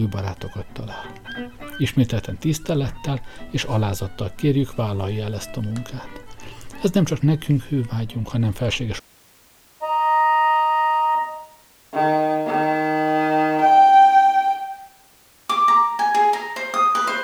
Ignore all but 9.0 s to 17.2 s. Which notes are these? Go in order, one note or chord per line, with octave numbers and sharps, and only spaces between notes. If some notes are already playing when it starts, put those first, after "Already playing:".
D#5 A#5
D#3
D#3
G5
D6
A#5
G#5
G#4
A#5
C5
D#6
B4
C5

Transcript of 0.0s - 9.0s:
barátokat talál. Ismételten tisztelettel és alázattal kérjük, vállalja el ezt a munkát. Ez nem csak nekünk hővágyunk, hanem felséges